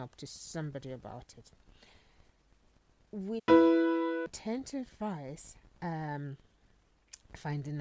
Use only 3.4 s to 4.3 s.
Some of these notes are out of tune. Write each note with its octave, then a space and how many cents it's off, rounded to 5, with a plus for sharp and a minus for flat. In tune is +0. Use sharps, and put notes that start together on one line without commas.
E4 +10 B4 +0